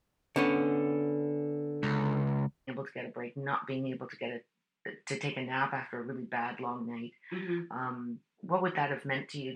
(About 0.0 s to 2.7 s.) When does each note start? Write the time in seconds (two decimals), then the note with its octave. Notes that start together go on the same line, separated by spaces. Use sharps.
0.36 D3 B3 C#4
1.83 C#2